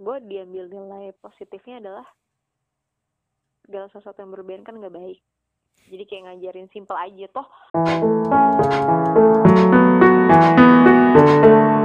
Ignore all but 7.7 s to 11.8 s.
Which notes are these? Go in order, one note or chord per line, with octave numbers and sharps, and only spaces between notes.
E3
A3
C#4
C#3
E3
A3
F#3
B3
F#4
E3
B3
F#4
D3
A3